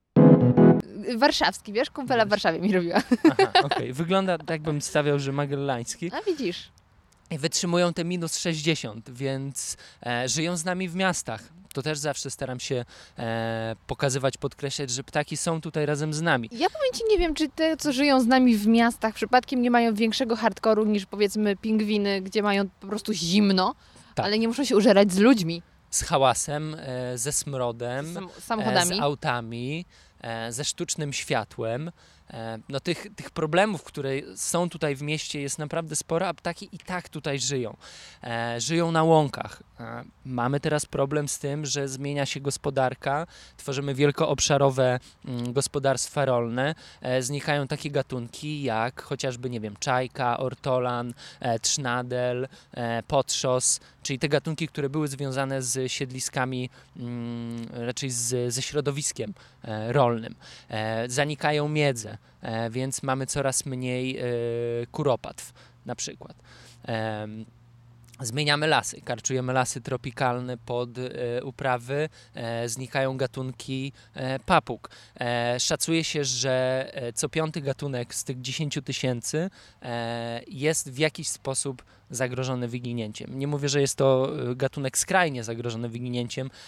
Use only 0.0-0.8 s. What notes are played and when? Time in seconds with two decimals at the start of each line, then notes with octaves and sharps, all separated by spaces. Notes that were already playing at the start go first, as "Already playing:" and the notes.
0.16 D3 E3 G#3 B3 C4
0.41 B2
0.57 E3 G#3 B3 F#4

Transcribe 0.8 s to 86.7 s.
Warszawski, wiesz? Kumpela w Warszawie mi robiła. Aha, okej. Wygląda tak, bym stawiał, że magellański. A widzisz. Wytrzymują te minus 60, więc e, żyją z nami w miastach. To też zawsze staram się e, pokazywać, podkreślać, że ptaki są tutaj razem z nami. Ja powiem Ci, nie wiem, czy te, co żyją z nami w miastach, przypadkiem nie mają większego hardkoru niż powiedzmy pingwiny, gdzie mają po prostu zimno, Tak. ale nie muszą się użerać z ludźmi, Z hałasem, e, ze smrodem, z e, z autami, e, ze sztucznym światłem. E, no tych, tych problemów, które są tutaj w mieście jest naprawdę sporo, a ptaki i tak tutaj żyją. E, żyją na łąkach. E, mamy teraz problem z tym, że zmienia się gospodarka, tworzymy wielkoobszarowe mm, gospodarstwa rolne, znikają takie gatunki jak chociażby, nie wiem, czajka, ortolan, trznadel, potrzos, czyli te gatunki, które były związane z siedliskami, mm, raczej z, ze środowiskiem rolnym. Zanikają miedze, e, więc mamy coraz mniej e, kuropatw na przykład. Em, Zmieniamy lasy, karczujemy lasy tropikalne pod e, uprawy, e, znikają gatunki e, papug. E, szacuje się, że e, co piąty gatunek z tych 10 tysięcy e, jest w jakiś sposób zagrożony wyginięciem. Nie mówię, że jest to e, gatunek skrajnie zagrożony wyginięciem,